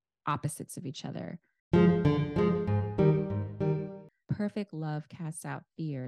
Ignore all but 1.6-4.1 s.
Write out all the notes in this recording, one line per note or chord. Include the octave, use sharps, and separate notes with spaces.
F3 G#3
D3
F3 G#3
G#2
D#3 G3
G#2
D#3 G3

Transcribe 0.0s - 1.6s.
opposites of each other.